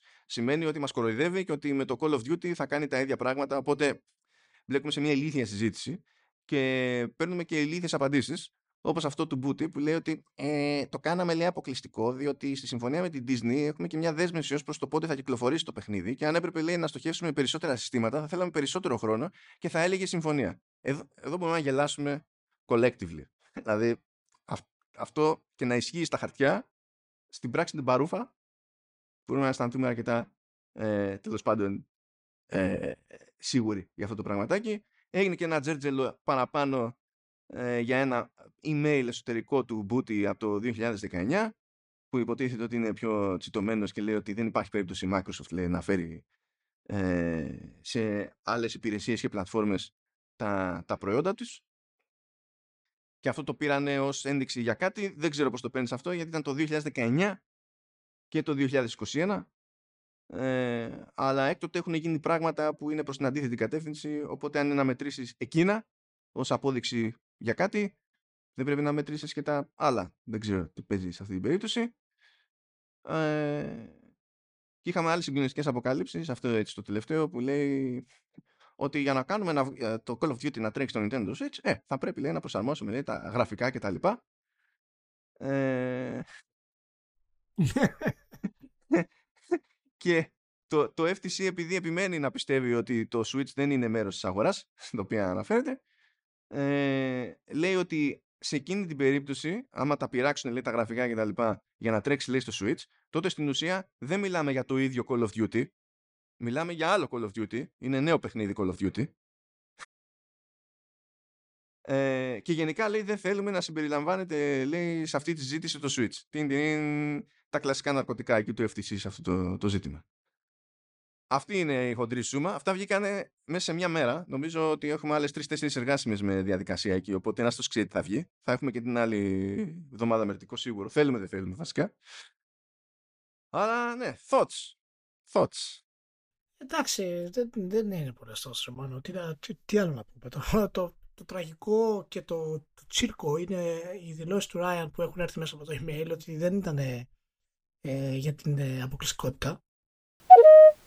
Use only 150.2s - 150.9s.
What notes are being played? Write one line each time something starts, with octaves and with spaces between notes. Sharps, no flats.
F#5
A#4
D#5